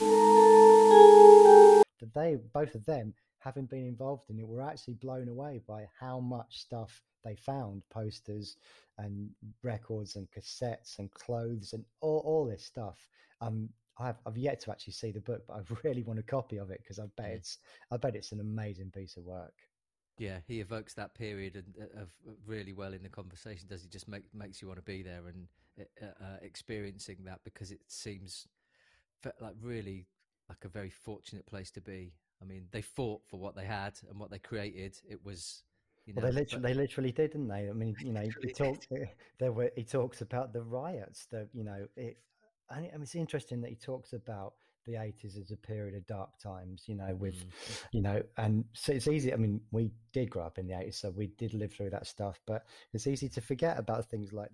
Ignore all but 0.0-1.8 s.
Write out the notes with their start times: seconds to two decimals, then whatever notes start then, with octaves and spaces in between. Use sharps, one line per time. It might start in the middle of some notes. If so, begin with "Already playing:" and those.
Already playing: G#3 C4 D#4 A4 A5
0.09 A#4 A#5
0.36 A4 A5
0.91 G#4 G#5
1.45 G4 G5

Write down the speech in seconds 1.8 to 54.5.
that they, both of them, having been involved in it, were actually blown away by how much stuff they found posters and records and cassettes and clothes and all, all this stuff. Um, I've I've yet to actually see the book, but I really want a copy of it because I bet it's I bet it's an amazing piece of work. Yeah, he evokes that period uh, of really well in the conversation. Does he just make makes you want to be there and uh, uh, experiencing that because it seems like really like a very fortunate place to be. I mean, they fought for what they had and what they created. It was you know, well, they literally, but... they literally did, didn't they? I mean, you know, he talks. There were he talks about the riots. The you know, it, and it's interesting that he talks about the 80s as a period of dark times you know with mm. you know and so it's easy i mean we did grow up in the 80s so we did live through that stuff but it's easy to forget about things like